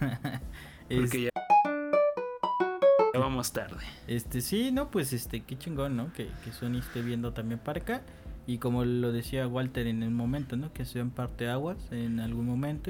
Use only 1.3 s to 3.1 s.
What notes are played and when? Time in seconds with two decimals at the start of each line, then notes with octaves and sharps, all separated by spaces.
1.36 F#5
1.50 G#5
1.65 D4
1.93 D5
2.17 B4
2.43 B5
2.60 F#4
2.82 C#5
2.99 A4